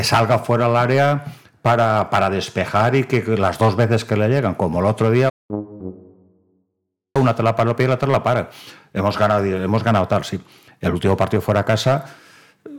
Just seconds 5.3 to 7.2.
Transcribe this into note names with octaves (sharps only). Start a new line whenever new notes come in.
G#2
F#2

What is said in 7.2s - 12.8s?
una te la para y la otra la para. Hemos ganado, hemos ganado tal, sí. El último partido fuera a casa,